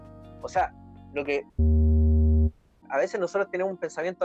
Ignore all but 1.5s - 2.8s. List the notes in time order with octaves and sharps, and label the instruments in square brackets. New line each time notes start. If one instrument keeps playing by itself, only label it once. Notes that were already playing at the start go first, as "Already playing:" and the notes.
[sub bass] D#2